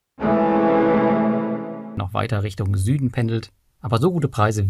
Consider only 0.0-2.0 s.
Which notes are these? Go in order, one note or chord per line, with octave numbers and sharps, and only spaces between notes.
C3 E3 G#3 A3 C#4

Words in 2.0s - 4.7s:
noch weiter Richtung Süden pendelt, aber so gute Preise